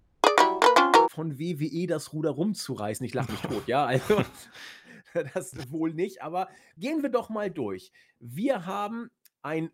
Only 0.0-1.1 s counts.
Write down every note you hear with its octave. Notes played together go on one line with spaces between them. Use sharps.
G#4 D5
F#3 G3 E4
A#3 A4 B4
C4 C#4 F4
E3 F#3 A#4